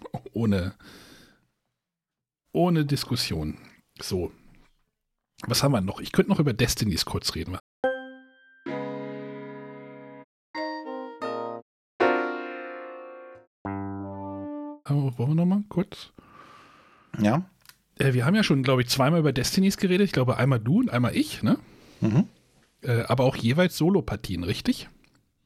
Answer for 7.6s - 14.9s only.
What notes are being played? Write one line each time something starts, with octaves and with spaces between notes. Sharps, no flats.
C4 G6
C#3 G#3 B3
D#4 C5 D#5 A#5
C4 A#4
A#2 C4 G#4 A#4 D#5
C4 D4 F4 F#4 A#4
G2
D4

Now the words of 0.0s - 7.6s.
ohne, ohne Diskussion. So. Was haben wir noch? Ich könnte noch über Destinies kurz reden.